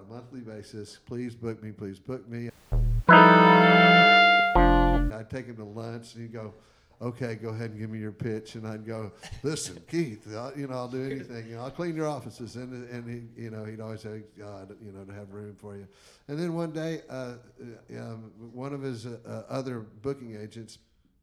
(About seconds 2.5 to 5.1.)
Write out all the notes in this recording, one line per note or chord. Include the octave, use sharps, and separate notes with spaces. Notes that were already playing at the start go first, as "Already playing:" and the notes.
D#1
F3 G3 D#4 E4 A4 B4
F5
F1 F3 D4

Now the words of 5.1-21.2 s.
I'd take him to lunch, and he'd go, "Okay, go ahead and give me your pitch." And I'd go, "Listen, Keith, i you know I'll do anything. You know, I'll clean your offices." And and he, you know he'd always say, "God, you know, to have room for you." And then one day, uh, uh, um, one of his uh, uh, other booking agents